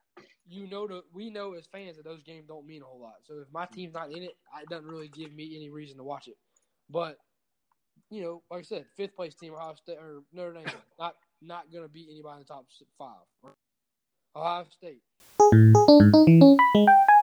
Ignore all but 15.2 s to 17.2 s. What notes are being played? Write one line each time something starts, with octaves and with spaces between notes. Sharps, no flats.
G#4
A2
G#4
D4
G#2
D#4
E3
C#4
B5
G#3
G5
G#5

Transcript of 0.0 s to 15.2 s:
you know the we know as fans that those games don't mean a whole lot. So if my team's not in it, it doesn't really give me any reason to watch it. But you know, like I said, fifth place team Ohio State or Notre Dame not not gonna beat anybody in the top five. Ohio State,